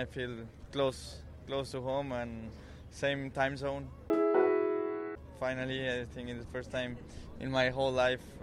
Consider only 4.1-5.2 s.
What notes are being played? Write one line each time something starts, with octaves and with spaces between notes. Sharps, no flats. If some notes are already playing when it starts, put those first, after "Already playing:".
Already playing: E4 G#4
F#4 B4